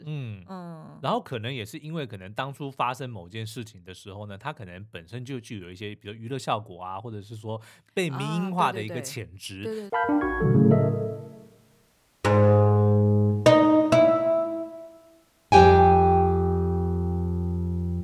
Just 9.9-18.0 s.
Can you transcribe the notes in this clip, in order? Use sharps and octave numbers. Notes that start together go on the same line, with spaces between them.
A#4 F5 A5 B5 F6 G6
D4 G5
A1 F#4 C#6 G#6
B2 D3 E3 G3 A4
A2 C#3 F#3 A3
A4 A#4 D#5 E5
G#2
D#4
E4
F2 A#2 G4 G5 G#5